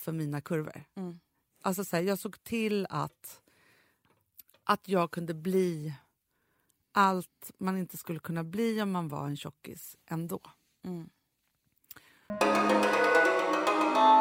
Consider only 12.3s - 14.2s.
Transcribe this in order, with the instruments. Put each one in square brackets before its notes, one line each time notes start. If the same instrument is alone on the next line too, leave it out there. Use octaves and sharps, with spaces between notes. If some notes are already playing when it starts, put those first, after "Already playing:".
Already playing: [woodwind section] G#3
[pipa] C#3 [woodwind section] D#4
[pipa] B2
[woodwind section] D#4
[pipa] C3
[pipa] C#3 [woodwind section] B4
[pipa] D#3
[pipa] D#3 [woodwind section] B4
[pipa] E3
[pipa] F#3 [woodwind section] F#4
[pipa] F#3
[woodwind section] D#4
[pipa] G3
[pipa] G#3 [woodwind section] D#4
[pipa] G3
[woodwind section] C4
[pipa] A3